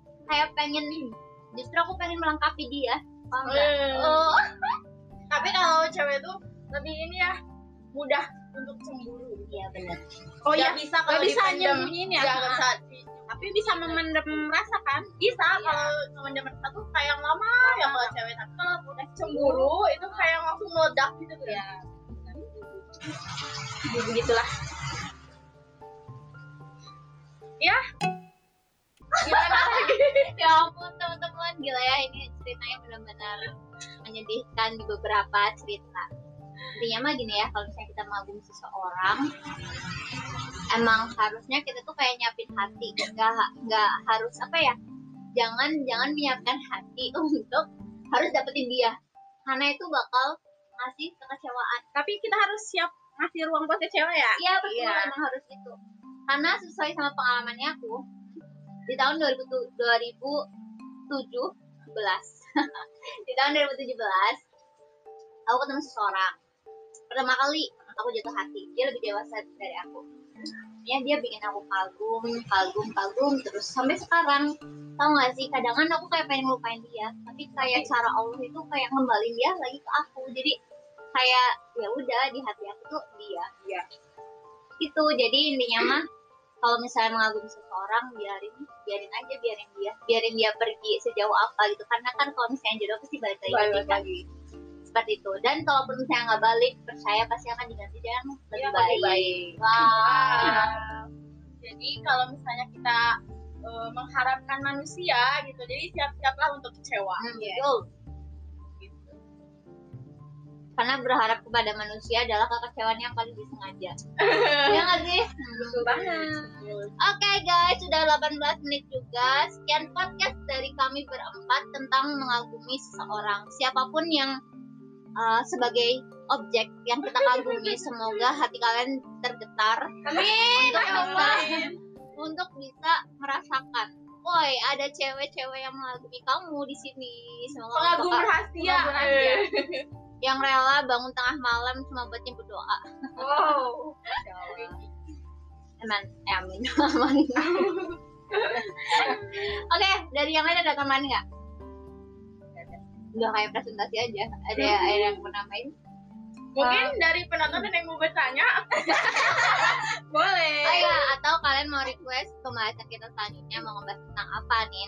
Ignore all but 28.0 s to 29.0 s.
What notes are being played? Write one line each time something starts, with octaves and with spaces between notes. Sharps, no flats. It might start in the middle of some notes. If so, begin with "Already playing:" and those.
F#4 G#5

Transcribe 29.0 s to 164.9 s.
gimana lagi? Ya ampun teman-teman. Gila ya ini ceritanya benar-benar menyedihkan di beberapa cerita. Intinya mah gini ya kalau misalnya kita mengagumi seseorang emang harusnya kita tuh kayak nyiapin hati. Nggak nggak harus apa ya jangan jangan menyiapkan hati untuk harus dapetin dia. Karena itu bakal ngasih kekecewaan. Tapi kita harus siap ngasih ruang buat ke cewek ya? Iya betul. Iya. emang harus itu. Karena sesuai sama pengalamannya aku di tahun 2000 2017 di tahun 2017 aku ketemu seseorang. Pertama kali aku jatuh hati. Dia lebih dewasa dari aku. Ya dia bikin aku kagum kagum kagum terus. Sampai sekarang tau gak sih? Kadang kan aku kayak pengen lupain dia tapi kayak cara Allah itu kayak ngembalin dia lagi ke aku. Jadi kayak ya udah di hati aku tuh dia. Iya. itu jadi intinya mah kalau misalnya mengagumi seseorang biarin biarin aja biarin dia biarin dia pergi sejauh apa gitu karena kan kalau misalnya jodoh pasti balik lagi Balik kita. lagi. seperti itu dan kalaupun misalnya nggak balik percaya pasti akan diganti dengan lebih Iya, baik, lebih baik. Wah. Wow. Jadi kalau misalnya kita eh, mengharapkan manusia gitu, jadi siap-siaplah untuk kecewa. Hmm, Iya. betul. Karena berharap kepada manusia adalah kekecewaan yang paling disengaja ya nggak sih Betul banget. Oke guys, sudah 18 menit juga. Sekian podcast dari kami berempat tentang mengagumi seseorang. Siapa pun yang uh, sebagai objek yang kita kagumi, semoga hati kalian tergetar Amin. untuk Ya bisa untuk bisa merasakan. Woi, ada cewek-cewek yang mengagumi kamu di sini. Semoga Pengagum bakal- rahasia. Pengagum rahasia. yang rela bangun tengah malam cuma buat nyebut doa. Wow. Aman, eh, amin, aman. Oke, dari yang lain ada tambahan nggak? Udah kayak presentasi aja. Ada ada yang mau nambahin? Mungkin dari penonton ada yang mau bertanya. Boleh. Oh iya, atau kalian mau request pembahasan kita selanjutnya mau ngebahas tentang apa nih?